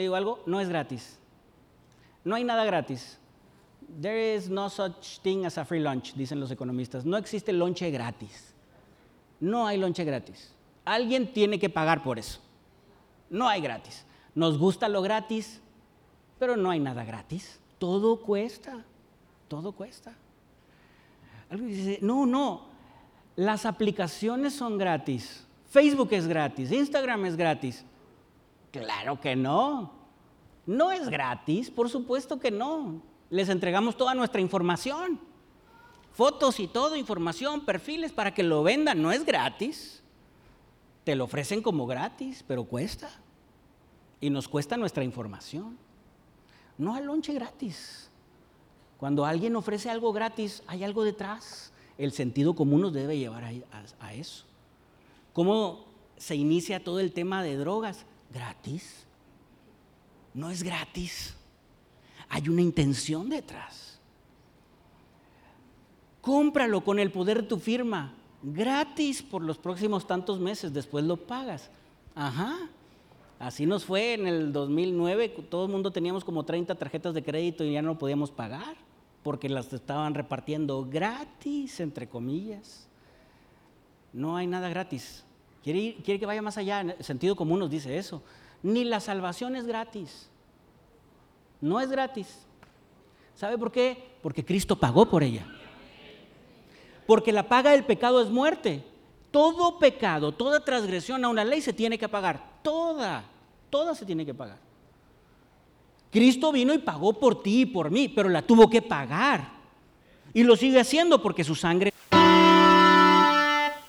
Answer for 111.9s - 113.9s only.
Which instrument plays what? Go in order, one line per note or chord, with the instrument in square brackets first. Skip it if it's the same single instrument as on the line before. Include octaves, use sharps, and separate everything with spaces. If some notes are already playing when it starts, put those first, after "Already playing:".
[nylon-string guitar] F#3 E4 [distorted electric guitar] D4 [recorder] B5 [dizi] E6